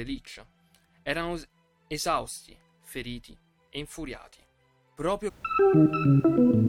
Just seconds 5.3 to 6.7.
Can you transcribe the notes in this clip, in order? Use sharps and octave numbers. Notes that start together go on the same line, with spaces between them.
E6
G4
D#3
E6
C#3
E4
B3
A2